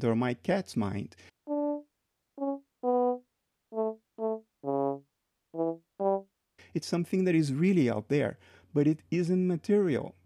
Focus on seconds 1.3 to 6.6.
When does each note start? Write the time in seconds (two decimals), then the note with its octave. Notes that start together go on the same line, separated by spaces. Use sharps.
1.48 D4
2.38 C#4
2.84 B3
3.74 A3
4.19 A3
4.64 C#3
5.55 E3
6.00 G3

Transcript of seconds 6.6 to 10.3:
It's something that is really out there, but it isn't material.